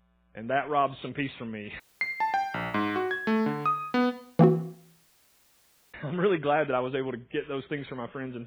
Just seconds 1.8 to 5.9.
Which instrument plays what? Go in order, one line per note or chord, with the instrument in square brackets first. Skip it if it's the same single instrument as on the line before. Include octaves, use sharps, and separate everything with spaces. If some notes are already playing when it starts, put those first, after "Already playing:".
[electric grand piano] C7
A5
G5
A#1
G#2
F#4
G#6
A3
D3
D#6
B3
[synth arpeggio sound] E3 A#3 C4 F#4